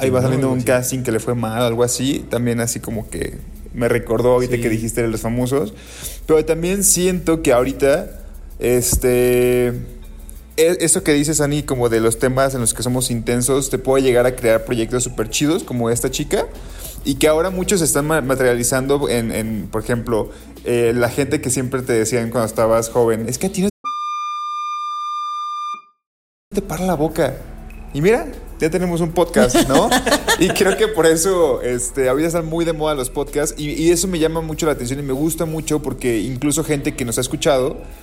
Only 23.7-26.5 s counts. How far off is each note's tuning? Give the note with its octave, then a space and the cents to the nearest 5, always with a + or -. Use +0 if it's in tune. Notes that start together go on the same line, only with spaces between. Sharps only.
D6 +35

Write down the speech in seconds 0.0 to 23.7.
Ahí va ¿no? saliendo un Sí. casting que le fue mal, algo así. También así como que me recordó ahorita Sí. que dijiste de los famosos. Pero también siento que ahorita, este... e- Eso que dices, Ani, como de los temas en los que somos intensos, te puede llegar a crear proyectos súper chidos como esta chica. Y que ahora muchos están ma- materializando en, en, por ejemplo, eh, la gente que siempre te decían cuando estabas joven, es que a ti no